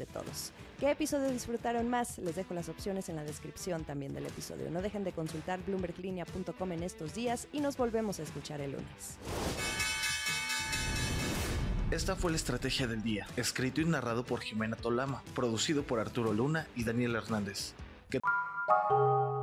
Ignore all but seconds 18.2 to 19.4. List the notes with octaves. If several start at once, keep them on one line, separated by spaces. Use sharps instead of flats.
B5 D6 F6
D#5 F#5 G#5 C#6 D#6
C3 G#4 G5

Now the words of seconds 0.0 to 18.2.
de todos. ¿Qué episodio disfrutaron más? Les dejo las opciones en la descripción también del episodio. No dejen de consultar bloomberglinea.com en estos días y nos volvemos a escuchar el lunes. Esta fue la estrategia del día, escrito y narrado por Jimena Tolama, producido por Arturo Luna y Daniel Hernández. Que